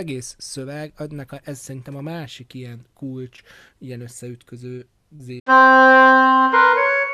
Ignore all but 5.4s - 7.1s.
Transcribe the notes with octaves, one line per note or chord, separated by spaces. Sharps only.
C4 C5
A#4 B4 C6
C#5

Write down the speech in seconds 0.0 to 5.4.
egész szöveg, adnak a, ez szerintem a másik ilyen kulcs, ilyen összeütköző